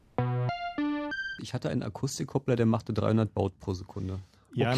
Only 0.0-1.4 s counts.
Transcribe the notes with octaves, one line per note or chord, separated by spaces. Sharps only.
B2
F5
D4
G6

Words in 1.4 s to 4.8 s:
Ich hatte einen Akustikkoppler, der machte 300 Baut pro Sekunde. Ja, Okay.